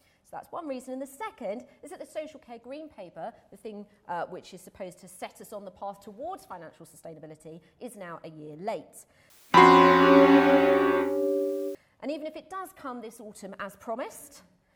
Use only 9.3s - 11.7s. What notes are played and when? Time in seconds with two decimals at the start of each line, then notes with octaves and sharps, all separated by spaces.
9.54 F2 C#4 F#4 B5 C6 C7
10.01 D4 G4 C#5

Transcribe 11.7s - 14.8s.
And even if it does come this autumn as promised,